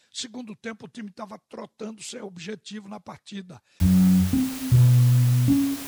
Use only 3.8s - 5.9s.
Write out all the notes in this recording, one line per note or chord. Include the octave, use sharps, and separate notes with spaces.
F#2
C4
B2
C#4